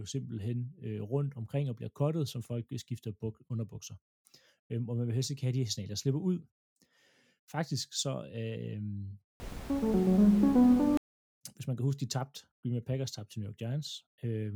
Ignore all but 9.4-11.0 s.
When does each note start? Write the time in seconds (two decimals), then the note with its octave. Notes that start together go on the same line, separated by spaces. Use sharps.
9.70 C#4
9.82 A3
9.94 F#3
10.07 F#3
10.18 G#3
10.43 C#4
10.55 B3
10.79 D4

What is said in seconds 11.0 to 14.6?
hvis man kan huske, de tabte, Green Bay Packers tabte til New York Giants, øh,